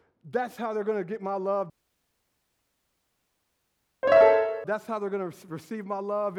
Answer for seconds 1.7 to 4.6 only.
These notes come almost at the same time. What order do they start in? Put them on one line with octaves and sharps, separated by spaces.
C5 C#5 E5 A#4 A4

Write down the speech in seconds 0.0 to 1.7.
that's how they're going to get my love.